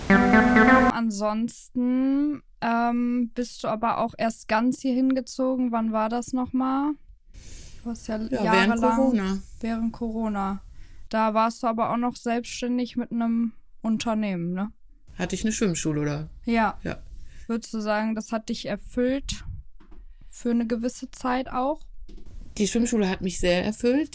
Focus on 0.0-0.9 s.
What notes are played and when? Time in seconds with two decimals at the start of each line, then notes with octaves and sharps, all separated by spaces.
0.09 G3 B3
0.33 A3
0.56 A3
0.68 C4